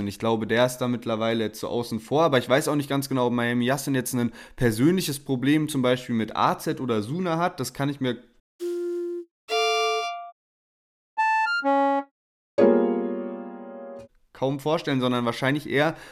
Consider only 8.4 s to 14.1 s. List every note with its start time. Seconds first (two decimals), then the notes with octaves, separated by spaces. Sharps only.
8.60 F4
9.50 A4 F5 D6
11.18 A5
11.46 F6
11.64 C#4
12.58 G3 A#3 B3 F4 G#4 C#5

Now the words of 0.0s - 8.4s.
Ich glaube, der ist da mittlerweile jetzt so außen vor, aber ich weiß auch nicht ganz genau, ob Miami Yassin jetzt ein persönliches Problem zum Beispiel mit AZ oder Suna hat. Das kann ich mir